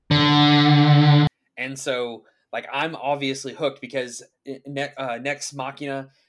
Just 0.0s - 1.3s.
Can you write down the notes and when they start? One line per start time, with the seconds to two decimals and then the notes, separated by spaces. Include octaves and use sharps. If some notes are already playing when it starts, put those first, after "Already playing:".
0.11 D3